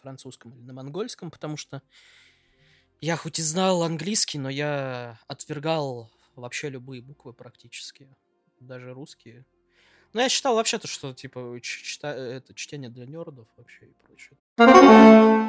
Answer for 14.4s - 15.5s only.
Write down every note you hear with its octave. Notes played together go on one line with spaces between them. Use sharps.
A#3
C4
F#4
C#4
A3